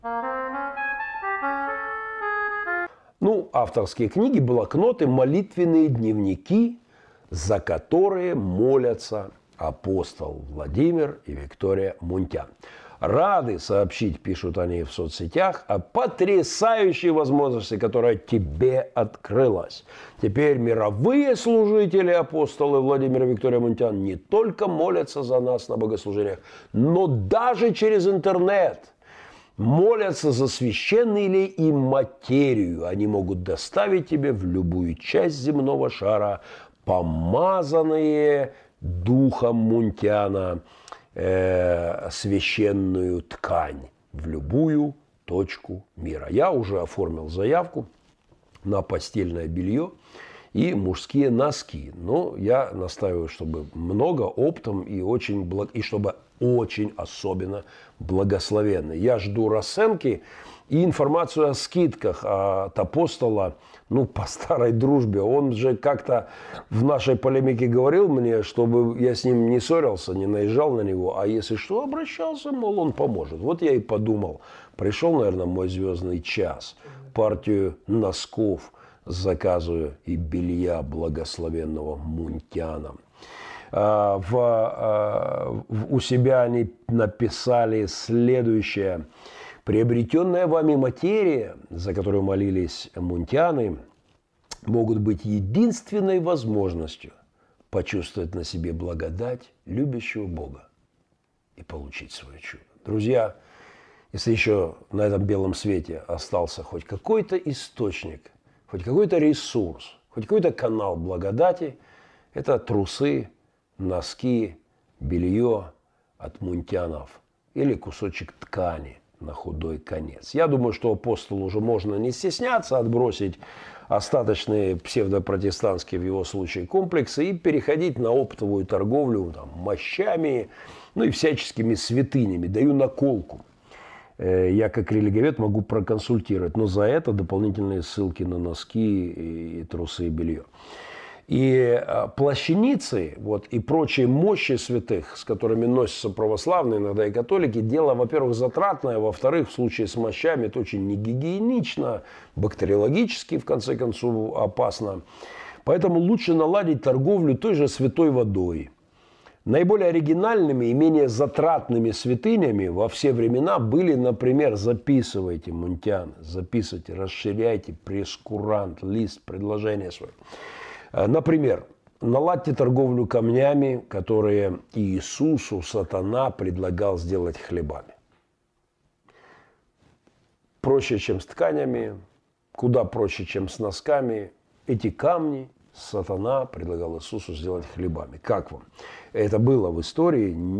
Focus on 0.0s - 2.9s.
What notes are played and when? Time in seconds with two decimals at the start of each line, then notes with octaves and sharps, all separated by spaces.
0.04 A#3
0.22 C4
0.53 C#4
0.76 G#5
0.99 A5
1.22 G4
1.42 C#4
1.67 A4
2.21 G#4
2.50 G#4
2.66 F4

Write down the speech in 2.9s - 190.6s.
ну, авторские книги, блокноты, молитвенные дневники, за которые молятся апостол Владимир и Виктория Мунтян рады сообщить, пишут они в соцсетях, о потрясающей возможности, которая тебе открылась. Теперь мировые служители, апостолы Владимира Виктория Мунтян не только молятся за нас на богослужениях, но даже через интернет– молятся за священный ли им материю. Они могут доставить тебе в любую часть земного шара помазанные духом Мунтяна э, священную ткань в любую точку мира. Я уже оформил заявку на постельное белье и мужские носки. Но я настаиваю, чтобы много оптом и очень благ... и чтобы очень особенно благословенно. Я жду расценки и информацию о скидках от апостола, ну, по старой дружбе. Он же как-то в нашей полемике говорил мне, чтобы я с ним не ссорился, не наезжал на него, а если что, обращался, мол, он поможет. Вот я и подумал. Пришел, наверное, мой звездный час. Партию носков заказываю и белья благословенного Мунтяна. А, в, а, у себя они написали следующее– Приобретенная вами материя, за которую молились мунтяны, могут быть единственной возможностью почувствовать на себе благодать любящего Бога и получить свое чудо. Друзья, если еще на этом белом свете остался хоть какой-то источник, хоть какой-то ресурс, хоть какой-то канал благодати, это трусы, носки, белье от мунтянов или кусочек ткани– на худой конец. Я думаю, что апостолу уже можно не стесняться отбросить остаточные псевдопротестантские в его случае комплексы и переходить на оптовую торговлю там, мощами, ну и всяческими святынями. Даю наколку. Э, я как религовед могу проконсультировать, но за это дополнительные ссылки на носки и трусы и белье. И э, плащаницы вот, и прочие мощи святых, с которыми носятся православные, иногда и католики, дело, во-первых, затратное, во-вторых, в случае с мощами это очень негигиенично, бактериологически, в конце концов, опасно. Поэтому лучше наладить торговлю той же святой водой. Наиболее оригинальными и менее затратными святынями во все времена были, например, записывайте, мунтян, записывайте, расширяйте прескурант, лист, предложение свое. Э, например, наладьте торговлю камнями, которые Иисусу сатана предлагал сделать хлебами. Проще, чем с тканями, куда проще, чем с носками. Эти камни сатана предлагал Иисусу сделать хлебами. Как вам? Это было в истории.